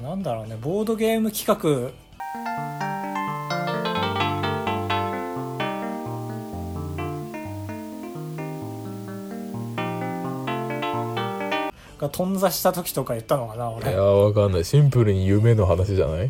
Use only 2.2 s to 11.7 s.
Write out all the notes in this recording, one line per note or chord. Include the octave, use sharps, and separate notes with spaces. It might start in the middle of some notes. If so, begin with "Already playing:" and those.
Already playing: G5 A#5
A#3
F5 A5
D3
G3 G5 A#5
D4
A5 C6
D3
F3 D5 F5
A#4 D5
A3
A4 C5
G2 A4
G4 A#4
G4
D3 F4 A4
A3 G4 A#4
G2 F4 A4
G3 F4 A4
C4
C3
G3 D#4 G4
A#3
A#2
A3
F2
D3
D3 F4
A3
D#4
G2
A3 D#4
C4
F4
D#3
C4 D#4 G4
A2
G3
G3
A#3
A#2
F3 D#4 G4
C4
C3
A3 F4 A4
D4
F4 A4
A#2
G3 G4 A#4
D4
D#4 G4